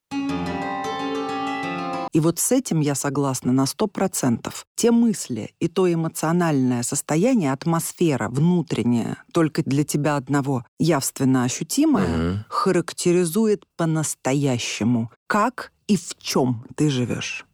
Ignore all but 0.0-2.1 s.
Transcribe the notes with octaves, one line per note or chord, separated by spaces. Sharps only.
C#4
F2
G3
C5
A4
C#4
G4
C#4
E5
F3
C4
E4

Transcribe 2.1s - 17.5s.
И вот с этим я согласна на 100%. Те мысли и то эмоциональное состояние, атмосфера внутренняя, только для тебя одного явственно ощутимая, Мгм. характеризует по-настоящему, как и в чем ты живешь.